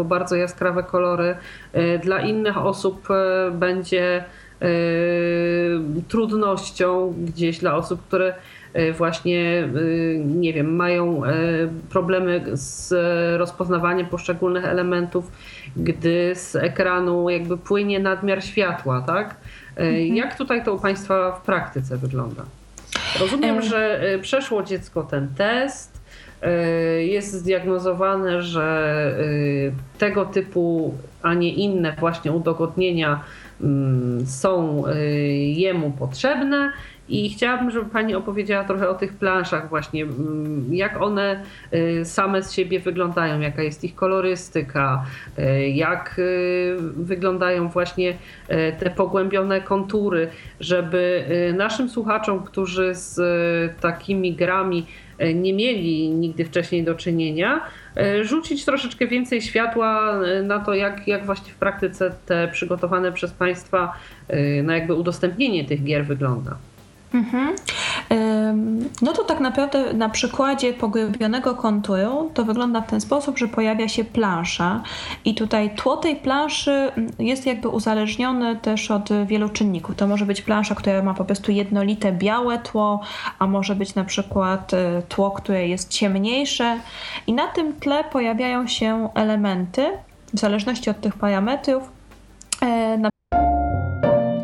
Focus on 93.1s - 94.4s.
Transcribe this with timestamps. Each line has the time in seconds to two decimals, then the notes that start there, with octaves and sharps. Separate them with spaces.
93.32 C#2 C4 D4 F5
93.70 F#2 C3
94.03 C3 F3 A#3 D5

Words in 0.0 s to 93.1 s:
bardzo jaskrawe kolory, dla innych osób będzie trudnością gdzieś dla osób, które y, właśnie, y, nie wiem, mają problemy z rozpoznawaniem poszczególnych elementów, gdy z ekranu jakby płynie nadmiar światła, tak? Mhm. Jak tutaj to u Państwa w praktyce wygląda? Rozumiem, że przeszło dziecko ten test, jest zdiagnozowane, że tego typu, a nie inne właśnie udogodnienia są y, jemu potrzebne. I chciałabym, żeby Pani opowiedziała trochę o tych planszach, właśnie mm, jak one y, same z siebie wyglądają, jaka jest ich kolorystyka, y, jak wyglądają właśnie te pogłębione kontury, żeby naszym słuchaczom, którzy z takimi grami nie mieli nigdy wcześniej do czynienia, rzucić troszeczkę więcej światła e, na to, jak, jak właśnie w praktyce te przygotowane przez Państwa e, na jakby udostępnienie tych gier wygląda. Mhm. No to tak naprawdę na przykładzie pogłębionego konturu to wygląda w ten sposób, że pojawia się plansza i tutaj tło tej planszy jest jakby uzależnione też od wielu czynników. To może być plansza, która ma po prostu jednolite białe tło, a może być na przykład e, tło, które jest ciemniejsze i na tym tle pojawiają się elementy w zależności od tych parametrów, na